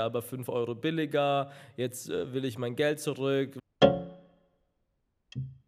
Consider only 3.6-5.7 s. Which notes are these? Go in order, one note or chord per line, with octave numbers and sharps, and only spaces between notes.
D3 F3 C#4